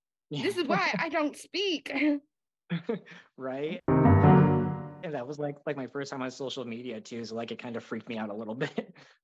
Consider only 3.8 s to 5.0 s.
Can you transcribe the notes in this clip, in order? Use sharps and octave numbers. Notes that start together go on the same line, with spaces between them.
C3 D#3
G2
D3 F#3 A#3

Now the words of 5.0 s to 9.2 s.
And that was like like my first time on social media too. So like it kind of freaked me out a little bit.